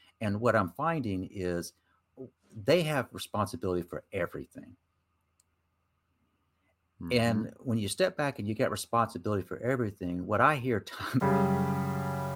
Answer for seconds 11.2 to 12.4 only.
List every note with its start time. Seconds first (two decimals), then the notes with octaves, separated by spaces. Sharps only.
11.21 F#2 C#3 G3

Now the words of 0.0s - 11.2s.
And what I'm finding is they have responsibility for everything. Mm-hmm. And when you step back and you get responsibility for everything, what I hear time